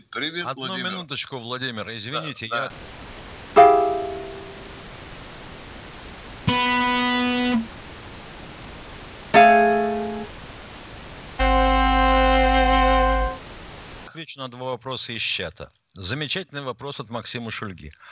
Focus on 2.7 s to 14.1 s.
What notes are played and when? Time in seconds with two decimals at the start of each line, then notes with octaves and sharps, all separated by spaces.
3.56 E4 G4 G#4 F5
6.48 B3
9.34 A3 G#4 F5
11.40 G#1 C4 C5 F#5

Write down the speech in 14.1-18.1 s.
отвечу на два вопроса из чата. Замечательный вопрос от Максима Шульги.